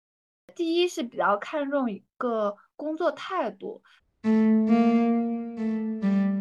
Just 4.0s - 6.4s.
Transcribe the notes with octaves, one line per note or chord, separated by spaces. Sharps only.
A3
A#3
A3
G3